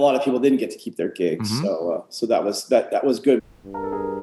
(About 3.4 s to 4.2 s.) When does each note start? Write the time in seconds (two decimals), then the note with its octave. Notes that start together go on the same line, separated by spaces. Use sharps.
3.64 G2
3.74 A#4
3.83 A4
3.92 G#4 A#4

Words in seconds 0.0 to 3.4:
lot of people didn't get to keep their gigs, Mhm. so uh, so that was that that was good.